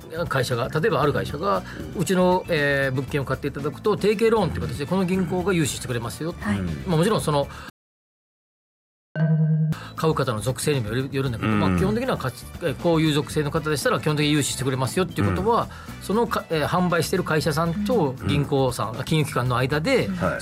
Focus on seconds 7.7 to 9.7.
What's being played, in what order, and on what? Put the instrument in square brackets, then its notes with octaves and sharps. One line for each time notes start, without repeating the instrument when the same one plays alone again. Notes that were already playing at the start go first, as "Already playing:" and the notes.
[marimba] D#3 E3